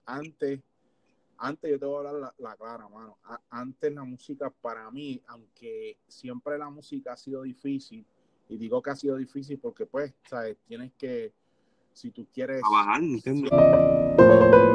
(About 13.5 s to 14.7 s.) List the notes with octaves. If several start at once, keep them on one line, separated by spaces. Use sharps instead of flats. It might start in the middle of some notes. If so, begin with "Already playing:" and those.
Already playing: E2 C#3 F3 D5 E5
D#5
D5
A2 F3 A#3 C5
C#5
C5
B4